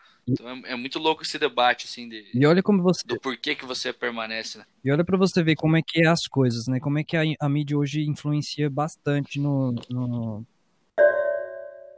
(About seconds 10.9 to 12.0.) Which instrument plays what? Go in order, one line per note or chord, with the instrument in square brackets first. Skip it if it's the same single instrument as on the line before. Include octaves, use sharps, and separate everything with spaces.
[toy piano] F#4 C#5 D5 E5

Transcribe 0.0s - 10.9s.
Então é, é, muito louco esse debate, assim, de, e olha como você... do porquê que você permanece, né? E olha para você ver como é que é as coisas, né? Como é que a, a mídia hoje influencia bastante no, no,